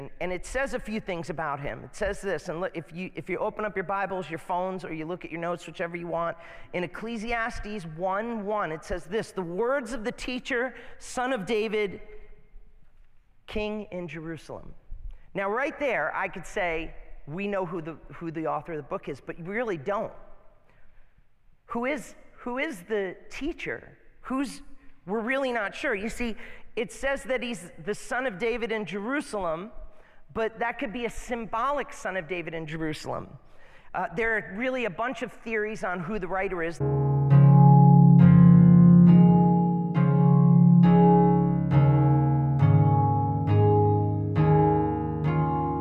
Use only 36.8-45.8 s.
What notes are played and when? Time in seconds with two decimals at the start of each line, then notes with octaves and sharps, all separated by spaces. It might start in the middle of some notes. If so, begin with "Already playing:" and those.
Already playing: D#2 C#3 G#3 A#3 F4
37.30 C#3 F3 G#3
38.19 F2 F3 A#3
39.06 D#3 G#3 D#4
39.94 C#3 F3 C#4 F4
40.83 C#2 C#3 G#3 D#4 G#4
41.71 D#2 C#3 A#3 D#4
42.59 G#2 D#3 C#4
43.47 G#2 G#3 D#4 G#4
44.35 D#2 D#3 G#3 D#4 G#4
45.24 D#3 C#4 F4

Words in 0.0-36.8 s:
And, and it says a few things about him. It says this, and look, if you, if you open up your Bibles, your phones, or you look at your notes, whichever you want, in Ecclesiastes 1 1, it says this the words of the teacher, son of David, king in Jerusalem. Now, right there, I could say, we know who the, who the author of the book is, but you really don't. Who is, who is the teacher? Who's, we're really not sure. You see, it says that he's the son of David in Jerusalem, but that could be a symbolic son of David in Jerusalem. Uh, there are really a bunch of theories on who the writer is.